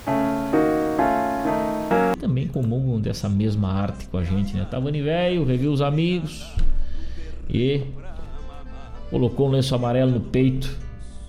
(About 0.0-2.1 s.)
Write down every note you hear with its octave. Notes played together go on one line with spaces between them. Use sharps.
C#3 A3 C#4
D#3 A#3 D#4 F#4
A3 C#4 F4
D#3 A3 D#4
F#3 A#3 C#4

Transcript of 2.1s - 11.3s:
também comungam dessa mesma arte com a gente, né? Tavani velho, reviu os amigos e colocou um lenço amarelo no peito.